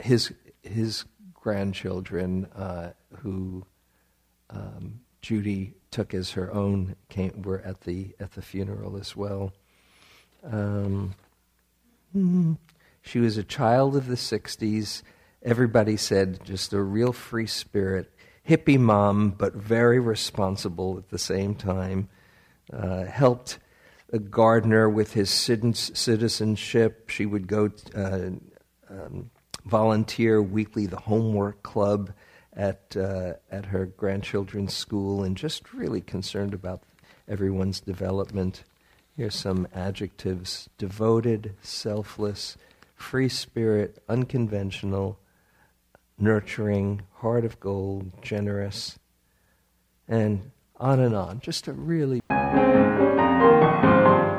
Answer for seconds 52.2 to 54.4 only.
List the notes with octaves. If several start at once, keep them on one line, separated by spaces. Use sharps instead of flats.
C#2 G#5
C#3 G#3 C4
G#2
G3 C#4
F2 A#5
D#3 A#3 C6
A#1 C#6
G#2 F3 C6
G2 C6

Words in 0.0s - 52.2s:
his his grandchildren, uh, who um, Judy took as her own came, were at the at the funeral as well. Um, she was a child of the '60s. Everybody said just a real free spirit, hippie mom, but very responsible at the same time. Uh, helped a gardener with his citizenship. She would go uh, um, volunteer weekly the homework club at uh, at her grandchildren's school and just really concerned about everyone's development. Here's some adjectives: devoted, selfless, free spirit, unconventional, nurturing, heart of gold, generous. And on and on. Just a really